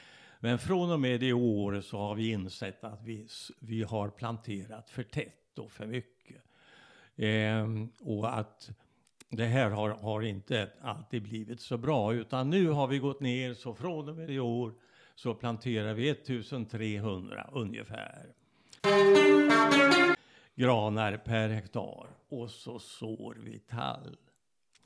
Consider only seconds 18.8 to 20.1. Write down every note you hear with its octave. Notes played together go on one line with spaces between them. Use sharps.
G3
D4
A3
C#4
F4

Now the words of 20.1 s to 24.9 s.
granar per hektar och så sår vi tall.